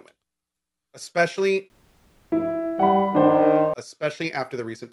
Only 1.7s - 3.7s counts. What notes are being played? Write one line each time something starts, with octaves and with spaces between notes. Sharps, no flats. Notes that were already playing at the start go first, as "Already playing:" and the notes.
E4
G3 F#5 B5
D#3 D4 C5